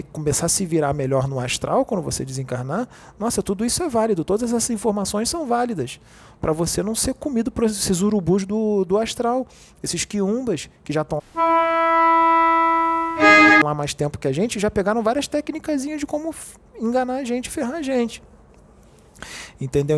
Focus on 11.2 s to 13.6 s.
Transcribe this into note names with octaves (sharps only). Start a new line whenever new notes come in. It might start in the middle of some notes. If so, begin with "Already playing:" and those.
E4
D#4 G#4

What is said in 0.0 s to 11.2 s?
começar a se virar melhor no astral quando você desencarnar. Nossa, tudo isso é válido, todas essas informações são válidas para você não ser comido por esses urubus do, do astral. Esses quiumbas que já estão